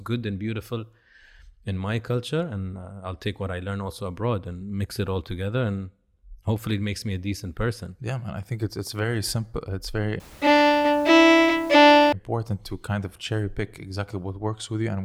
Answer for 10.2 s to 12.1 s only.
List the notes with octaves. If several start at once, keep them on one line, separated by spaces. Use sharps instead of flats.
D4
E4
D4